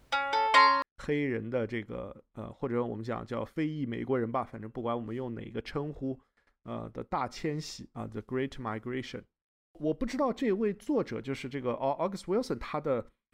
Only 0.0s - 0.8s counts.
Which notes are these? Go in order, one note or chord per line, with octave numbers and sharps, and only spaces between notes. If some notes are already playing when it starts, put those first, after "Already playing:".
C#4
A4
C#4 A#5 C6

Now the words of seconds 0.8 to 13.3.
黑人的这个呃或者我们讲叫非裔美国人吧，反正不管我们用哪个称呼，呃的大迁徙啊，the Great Migration。我不知道这位作者就是这个 August Wilson 他的